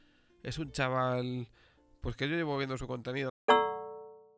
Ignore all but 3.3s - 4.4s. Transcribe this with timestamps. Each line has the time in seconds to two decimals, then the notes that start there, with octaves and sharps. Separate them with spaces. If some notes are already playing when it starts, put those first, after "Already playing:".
3.48 A4 D5 F#5 A#5 C#6 E6